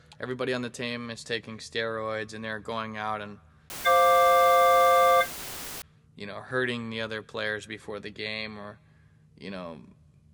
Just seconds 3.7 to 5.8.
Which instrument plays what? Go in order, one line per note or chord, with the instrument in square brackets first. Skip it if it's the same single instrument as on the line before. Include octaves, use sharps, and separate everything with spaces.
[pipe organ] C5 F5 D6